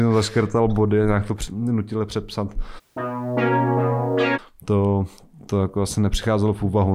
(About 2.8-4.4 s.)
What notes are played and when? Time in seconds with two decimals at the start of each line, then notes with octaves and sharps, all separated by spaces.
2.96 B2
3.36 A#3 C#4
3.77 B2
4.17 A#3 C#4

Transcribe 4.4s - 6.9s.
To, to jako asi nepřicházelo v úvahu,